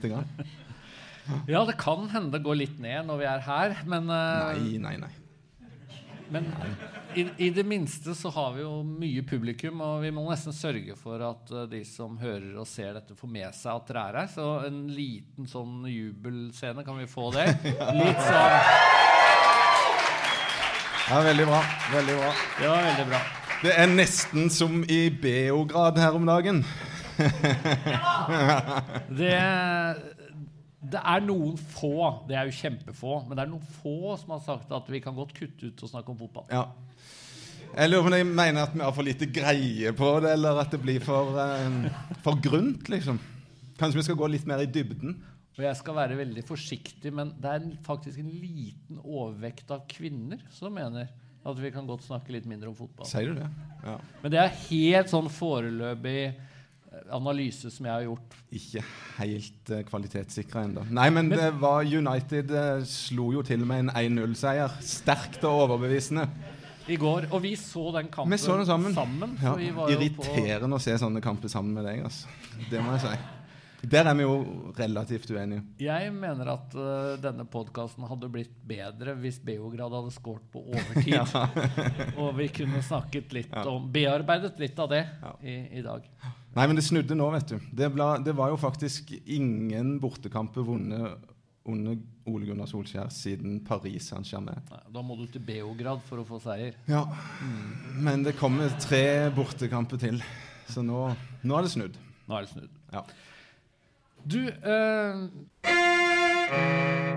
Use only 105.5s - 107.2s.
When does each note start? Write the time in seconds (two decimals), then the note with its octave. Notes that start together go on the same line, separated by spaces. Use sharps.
105.64 F4 F5
106.49 C#3 E3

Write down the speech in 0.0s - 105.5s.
Grann. Ja, det kan hende det går litt ned når vi er her, men, uh... Nei, nei, nei. Men i, i det minste så har vi jo mye publikum, og vi må nesten sørge for at eh, de som hører og ser dette, får med seg at dere er her. Så en liten sånn jubelscene, kan vi få det? Litt sånn Ja, Veldig bra. veldig bra. Ja, veldig bra. Det er nesten som i Beograd her om dagen. Det, Det er noen få, det er jo kjempefå, men det er noen få som har sagt at vi kan godt kutte ut og snakke om fotball. Ja. Jeg lurer på om de mener at vi har for lite greie på det, eller at det blir for, eh, for grunt, liksom. Kanskje vi skal gå litt mer i dybden? Og jeg skal være veldig forsiktig, men det er faktisk en liten overvekt av kvinner som mener at vi kan godt snakke litt mindre om fotball. Sier du det? Ja. Men det er helt sånn foreløpig analyse som jeg har gjort. Ikke helt uh, kvalitetssikra ennå. Nei, men, det var United uh, slo jo til med en 1-0-seier. Sterkt og overbevisende. I går. Og vi så den kampen Vi så den sammen. sammen Ja. Irriterende å se sånne kamper sammen med deg, altså. Det må jeg si. Der er vi jo relativt uenige. Jeg mener at uh, denne podkasten hadde blitt bedre hvis Beograd hadde skåret på overtid. og vi kunne snakket litt Ja. om Bearbeidet litt av det Ja. i, i dag. Nei, men det snudde nå, vet du. Det, ble, det var jo faktisk ingen bortekamper vunnet under Ole Gunnar Solskjær siden Paris Saint-Germain. med. Da må du til Beograd for å få seier. Ja, men det kommer tre bortekamper til. Så nå, nå er det snudd. Nå er det snudd. Ja. Du, eh,